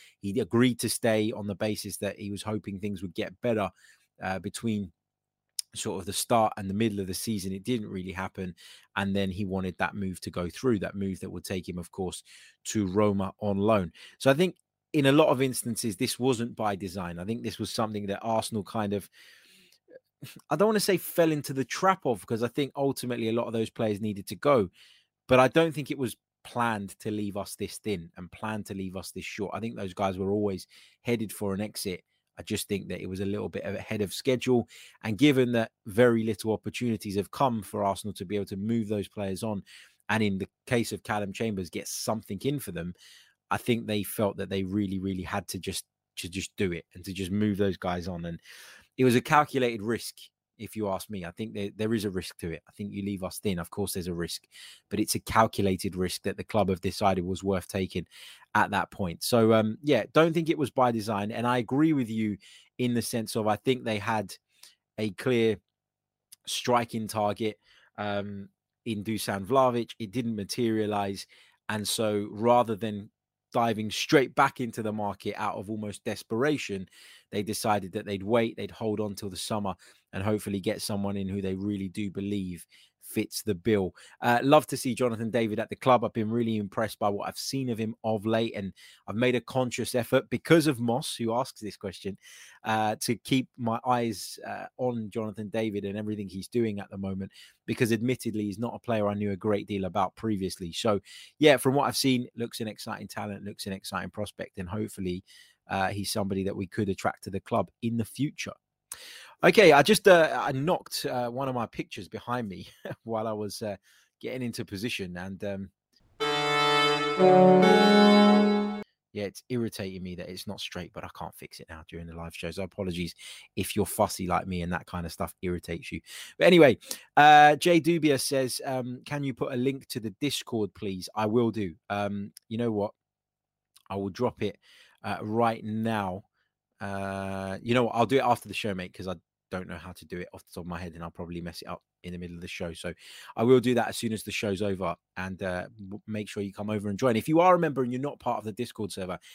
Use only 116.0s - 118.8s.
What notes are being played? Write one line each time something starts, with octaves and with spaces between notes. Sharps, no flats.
D3 D#3 A4
D3 F#3
G#3 C#4 F#4 A4